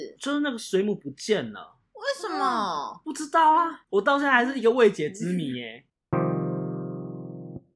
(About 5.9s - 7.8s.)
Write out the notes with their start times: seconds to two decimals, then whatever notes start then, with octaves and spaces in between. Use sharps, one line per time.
6.13 C3 D#3 F3 G3 G4 C5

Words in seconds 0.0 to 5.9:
就是那个水母不见了。为什么？不知道啊，我到现在还是一个未解之谜耶。